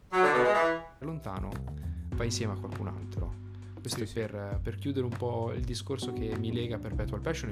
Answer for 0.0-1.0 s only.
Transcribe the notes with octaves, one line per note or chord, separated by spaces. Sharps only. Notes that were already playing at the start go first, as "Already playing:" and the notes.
F#3
D3
B2
G#3
E3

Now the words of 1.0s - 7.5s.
lontano vai insieme a qualcun altro. Questo sì, è per, per, chiudere un po' il discorso che mi lega Perpetual Passion